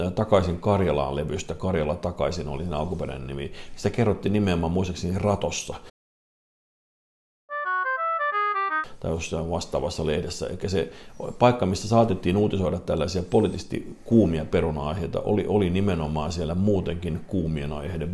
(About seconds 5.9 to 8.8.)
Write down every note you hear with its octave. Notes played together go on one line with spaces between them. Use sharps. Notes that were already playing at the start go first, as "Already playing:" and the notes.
D5
F#4
C5
E5
D5
G#4
G4
D#4